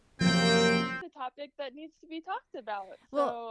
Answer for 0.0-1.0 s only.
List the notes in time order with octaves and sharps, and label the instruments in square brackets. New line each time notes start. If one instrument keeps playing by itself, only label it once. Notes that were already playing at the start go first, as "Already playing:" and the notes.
[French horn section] F#2 C3 A#3 [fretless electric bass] F3 [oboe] C4 [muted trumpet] G5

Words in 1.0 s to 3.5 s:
a topic that needs to be talked about. Well- so